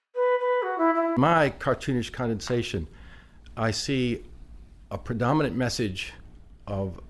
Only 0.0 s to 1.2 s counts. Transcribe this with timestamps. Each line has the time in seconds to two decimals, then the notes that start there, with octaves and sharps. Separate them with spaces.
0.15 B4
0.39 B4
0.62 F#4
0.78 E4
0.94 E4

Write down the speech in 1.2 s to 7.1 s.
my cartoonish condensation, I see a predominant message of